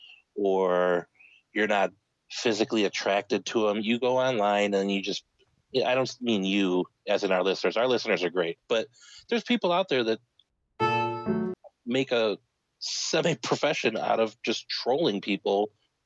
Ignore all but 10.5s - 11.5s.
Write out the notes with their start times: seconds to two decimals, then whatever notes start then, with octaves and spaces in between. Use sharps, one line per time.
10.80 A#2 A4
11.26 F#3 A3